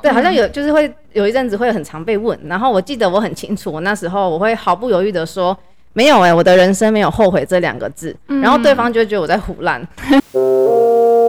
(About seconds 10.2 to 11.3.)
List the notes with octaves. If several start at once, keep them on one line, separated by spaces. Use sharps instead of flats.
C3
A#3